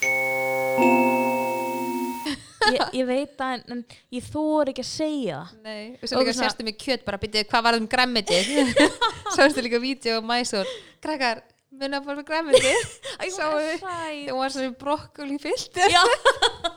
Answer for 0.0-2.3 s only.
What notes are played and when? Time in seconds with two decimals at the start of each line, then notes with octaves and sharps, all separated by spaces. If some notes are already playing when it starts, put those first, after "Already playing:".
0.02 C3 C#7
0.78 B3 C4 F4 A#5 E7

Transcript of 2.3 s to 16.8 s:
ég, ég veit það, en, en ég þór ekki að segja það. nei, og svo líka svona- sérstu mig kjöt bara, byrjuðu, hvað var það um græmmitið Svo erstu líka vídeo og mæsól Krakkar, munið að fara með. Þegar hún var svona brokkoli fyllt.